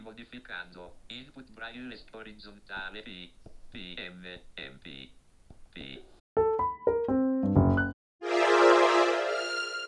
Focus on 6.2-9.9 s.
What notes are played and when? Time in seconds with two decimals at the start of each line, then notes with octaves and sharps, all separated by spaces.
6.37 A4
6.59 B5
6.87 A#4
7.08 C4
7.43 G2
7.56 F#1
7.77 F#6
8.19 F4 G#4 A#4 C5 D5 E5
9.24 F6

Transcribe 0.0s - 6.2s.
modificando. Input braille orizzontale P. P. M. MP. P.